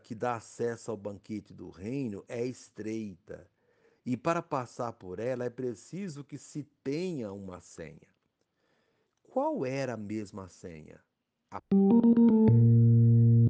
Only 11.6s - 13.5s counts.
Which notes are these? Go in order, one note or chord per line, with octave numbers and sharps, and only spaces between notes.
G3
A#3
A#3
A#3
A3
A#2